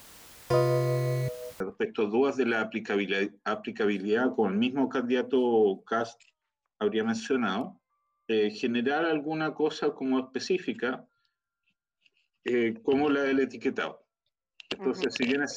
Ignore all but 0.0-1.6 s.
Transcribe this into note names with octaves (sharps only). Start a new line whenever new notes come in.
C3 F4 B4 D#5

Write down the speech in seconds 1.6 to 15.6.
respecto a dudas de la aplicabilidad, aplicabilidad con el mismo candidato Cast habría mencionado, eh, generar alguna cosa como específica, eh, como la del etiquetado. Entonces, si bien es